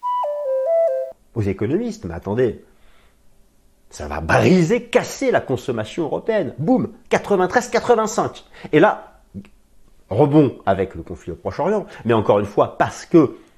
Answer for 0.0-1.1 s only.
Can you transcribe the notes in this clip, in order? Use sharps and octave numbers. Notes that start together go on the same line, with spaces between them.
B5
D5
C5
E5
C5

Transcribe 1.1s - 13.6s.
aux économistes, mais attendez, ça va briser, casser la consommation européenne. Boum 93-85. Et là, rebond avec le conflit au Proche-Orient, mais encore une fois, parce que